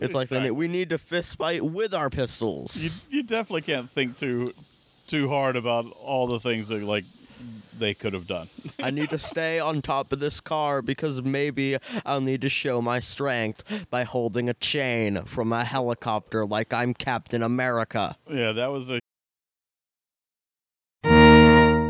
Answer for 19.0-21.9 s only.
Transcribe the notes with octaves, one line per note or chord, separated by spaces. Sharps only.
D#2 A#4